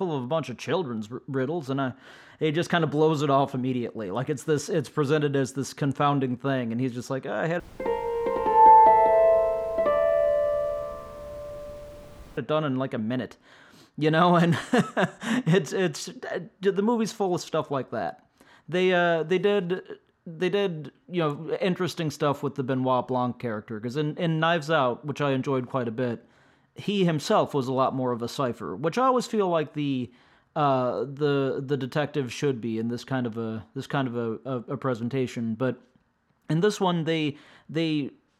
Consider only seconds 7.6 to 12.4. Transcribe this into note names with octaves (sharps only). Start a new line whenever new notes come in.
C5
A#4
C5
A#4
A4
C5
E5
E5
E5
D5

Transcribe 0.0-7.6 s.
full of a bunch of children's riddles, and I, he just kind of blows it off immediately. Like it's this, it's presented as this confounding thing, and he's just like, I had